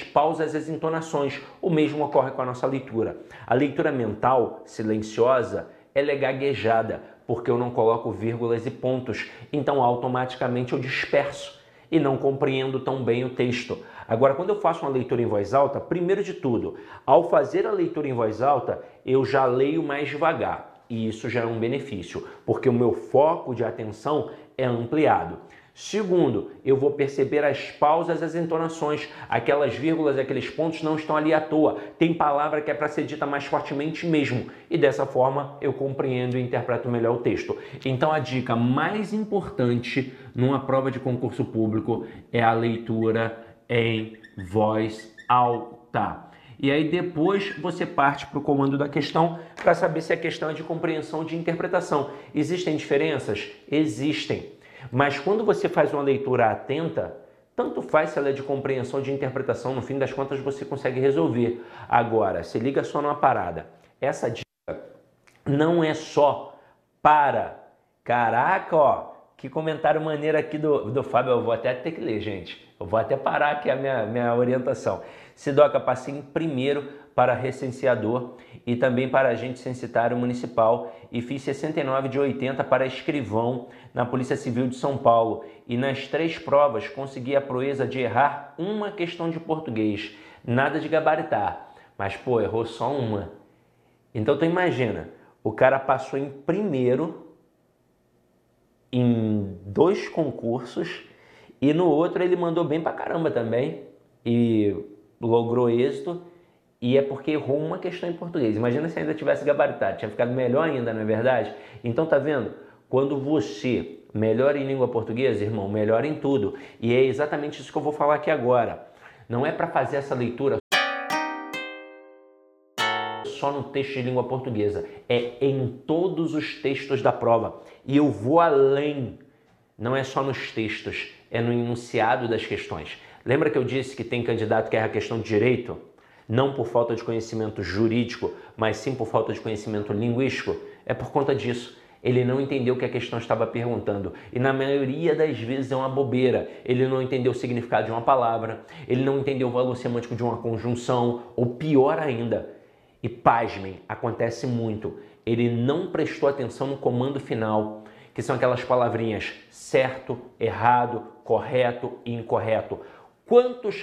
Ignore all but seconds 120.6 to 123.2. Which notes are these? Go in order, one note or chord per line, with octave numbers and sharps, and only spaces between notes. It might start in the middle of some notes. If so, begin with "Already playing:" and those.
B3 C#4 D5 D#5 G5 G#5
D#4 G4
C5
A2 F#4 A4 A#4 F#5